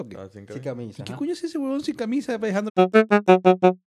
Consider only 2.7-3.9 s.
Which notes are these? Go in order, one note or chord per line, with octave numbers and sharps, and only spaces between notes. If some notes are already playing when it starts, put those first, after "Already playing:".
F#3
A3
G#3
F#3
F#3
F#3